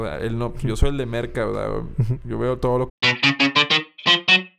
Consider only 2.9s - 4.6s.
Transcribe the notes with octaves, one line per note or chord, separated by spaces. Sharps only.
B2
C#3
C#3
D3
D#3
F3
F#3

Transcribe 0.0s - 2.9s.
sea, él no, yo soy el de merca. ¿verdad? Ujú. Yo veo todo lo